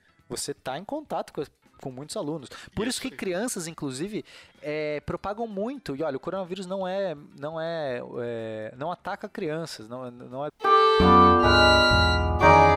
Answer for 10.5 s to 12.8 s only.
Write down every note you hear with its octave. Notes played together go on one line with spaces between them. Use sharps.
G4 A4
F2 F#3 B3 C#4 F4 D5
C#2 G2 G#3 B4 F6 B6
B1 E2 G#2
F2 D#3 E3 C#4 D#4 F#4 G#4 D5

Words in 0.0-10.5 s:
você está em contato com, com muitos alunos. Por isso, isso que crianças, inclusive, é, propagam muito. E olha, o coronavírus não é, não é, é, não ataca crianças, não, não é